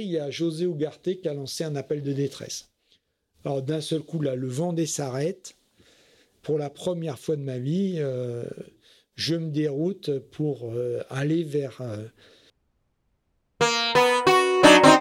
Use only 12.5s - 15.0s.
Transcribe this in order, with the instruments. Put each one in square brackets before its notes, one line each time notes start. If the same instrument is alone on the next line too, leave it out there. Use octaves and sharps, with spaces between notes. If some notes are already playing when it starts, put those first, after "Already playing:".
[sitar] A#3
B3
F#4
F#3 D4 D#4
C4 D4 D#4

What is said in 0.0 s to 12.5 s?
Il y a José Ougarté qui a lancé un appel de détresse. Alors d'un seul coup là, le vent s'arrête. Pour la première fois de ma vie, euh, je me déroute pour euh, aller vers euh,